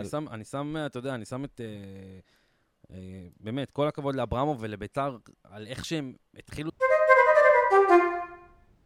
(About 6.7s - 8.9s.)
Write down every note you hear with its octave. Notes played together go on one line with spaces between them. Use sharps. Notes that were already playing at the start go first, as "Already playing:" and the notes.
C5
D#5
C5
B4
D#5
D5
C5
B4
G4
F4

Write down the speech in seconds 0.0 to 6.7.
אני שם, אני שם, אתה יודע, אני שם את... אה, אה, באמת, כל הכבוד לאברמוב ולביתר על איך שהם התחילו